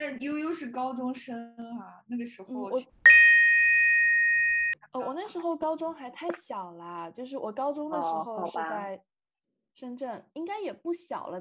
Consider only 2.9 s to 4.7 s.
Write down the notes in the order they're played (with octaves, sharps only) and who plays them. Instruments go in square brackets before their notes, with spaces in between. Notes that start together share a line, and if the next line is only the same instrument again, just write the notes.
[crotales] A#6 D#7